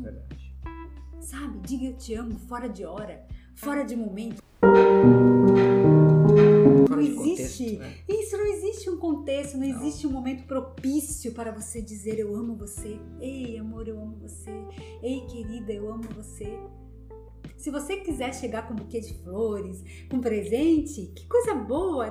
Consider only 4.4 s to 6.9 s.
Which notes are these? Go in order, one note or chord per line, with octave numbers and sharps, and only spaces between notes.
G3 A#4
B2
G3
D#3
G#3
C#3